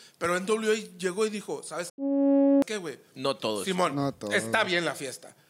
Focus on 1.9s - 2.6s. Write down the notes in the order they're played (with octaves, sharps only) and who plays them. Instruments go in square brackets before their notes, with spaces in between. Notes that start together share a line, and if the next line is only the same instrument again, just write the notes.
[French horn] C#4